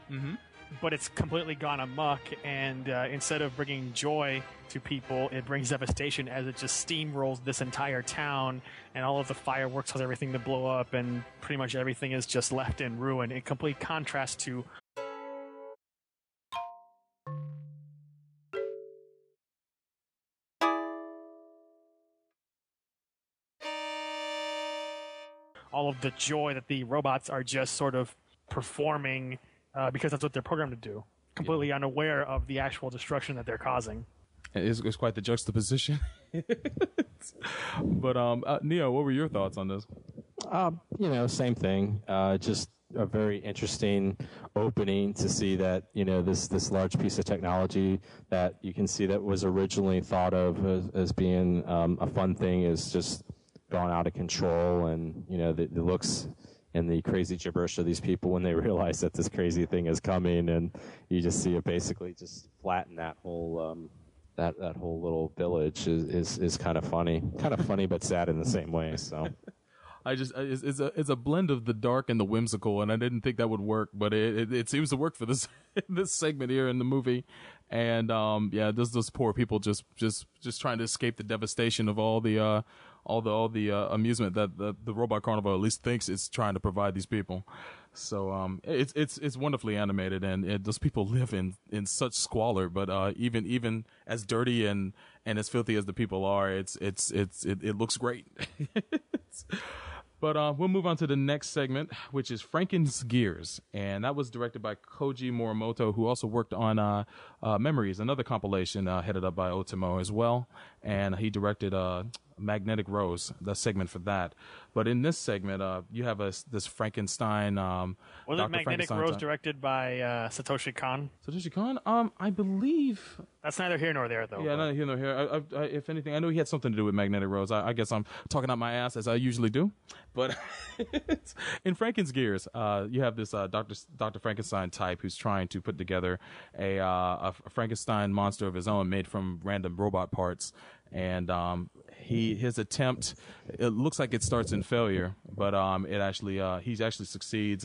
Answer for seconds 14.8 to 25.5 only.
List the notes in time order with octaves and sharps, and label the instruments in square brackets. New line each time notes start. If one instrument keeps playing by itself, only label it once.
[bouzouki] C#4 A4 B4
[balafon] F5 A#5 C6
D3
G4 A4 C#5
[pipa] E4 G#4 D5
[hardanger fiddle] D#4 D5